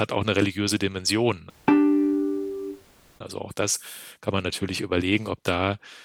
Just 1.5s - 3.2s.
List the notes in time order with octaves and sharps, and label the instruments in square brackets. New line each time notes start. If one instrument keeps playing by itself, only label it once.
[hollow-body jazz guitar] D4 G4 A5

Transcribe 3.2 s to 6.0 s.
Also auch das kann man natürlich überlegen, ob da,